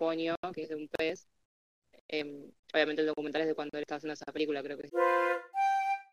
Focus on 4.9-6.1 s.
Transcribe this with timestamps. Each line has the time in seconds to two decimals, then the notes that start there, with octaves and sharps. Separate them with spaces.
4.94 F4 B4 C5
5.54 G5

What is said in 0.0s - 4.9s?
Poño, que es de un pez. Em, obviamente el documental es de cuando él estaba haciendo esa película, creo que es